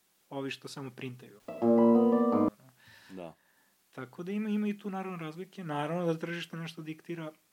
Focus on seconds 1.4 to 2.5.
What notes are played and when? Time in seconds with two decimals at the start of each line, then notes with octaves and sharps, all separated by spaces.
1.48 E5
1.62 A#2
1.78 B5
1.95 B3
2.12 D5
2.32 G#2